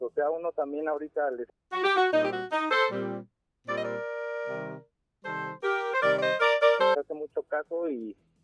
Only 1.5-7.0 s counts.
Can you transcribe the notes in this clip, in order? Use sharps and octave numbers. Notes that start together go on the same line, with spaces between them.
F#4
G4
F#4
A#2 G3 C4 D#4
G4
F#4
D#4
A4 C5
A#2 G3 C4
A#2 G3 C4 D5
D#5
A#4 D5
C3 D#3 G3
C3 D#3 G3 A4 C5
G4 A#4
C5
C3 D#3 G3 A#4 D5
D5
C5 D#5
A#4 D5
A#4 D5
G3 A4 C5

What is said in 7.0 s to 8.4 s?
hace mucho caso y